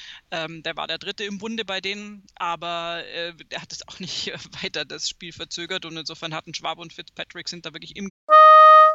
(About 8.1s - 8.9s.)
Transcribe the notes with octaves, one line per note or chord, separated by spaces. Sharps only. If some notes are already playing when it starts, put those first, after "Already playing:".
D#5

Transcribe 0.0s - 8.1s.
ähm, der war der Dritte im Bunde bei denen, aber äh, der hat es auch nicht weiter das Spiel verzögert und insofern hatten Schwab und Fitzpatrick sind da wirklich im